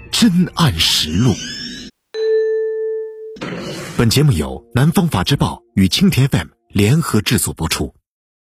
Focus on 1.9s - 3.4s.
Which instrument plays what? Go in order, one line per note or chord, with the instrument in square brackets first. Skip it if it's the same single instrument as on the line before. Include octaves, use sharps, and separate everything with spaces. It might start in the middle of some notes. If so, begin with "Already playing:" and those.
[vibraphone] A4